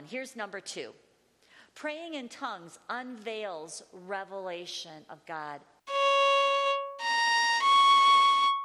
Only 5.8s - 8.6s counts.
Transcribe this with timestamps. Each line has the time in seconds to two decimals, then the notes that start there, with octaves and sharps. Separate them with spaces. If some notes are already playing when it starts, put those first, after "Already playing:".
5.91 C#5
7.02 A#5
7.63 C#6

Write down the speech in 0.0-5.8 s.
Here's number two. Praying in tongues unveils revelation of God